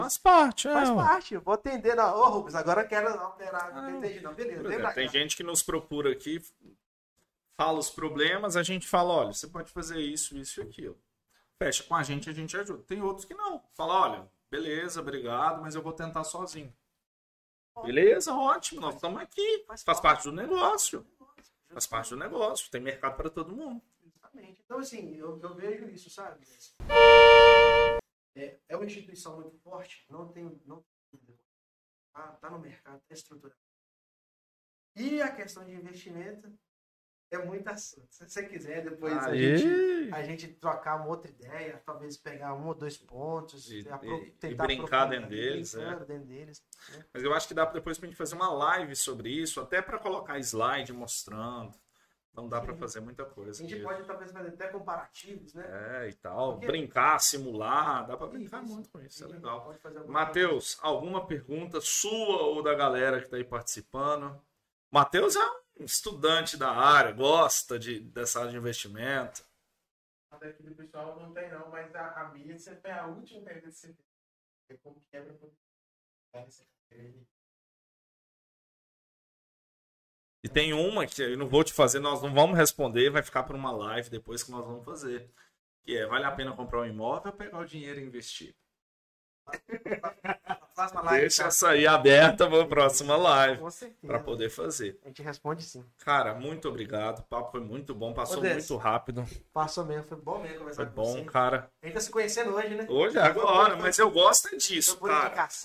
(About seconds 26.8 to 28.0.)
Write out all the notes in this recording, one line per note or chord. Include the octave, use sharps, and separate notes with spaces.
A#4 D5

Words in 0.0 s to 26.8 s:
Faz parte, é. Faz parte. Eu vou atender na. Ô, Rubens, agora eu quero operar. Ah, entendi, não, beleza. exemplo, tem gente que nos procura aqui, fala os problemas, a gente fala: olha, você pode fazer isso, isso e aquilo. Fecha com a gente, a gente ajuda. Tem outros que não. Fala: olha, beleza, obrigado, mas eu vou tentar sozinho. Beleza, ótimo, nós estamos aqui. Faz, parte do negócio. Faz parte do negócio. Tem mercado para todo mundo. Exatamente. Então, assim, eu, eu vejo isso, sabe?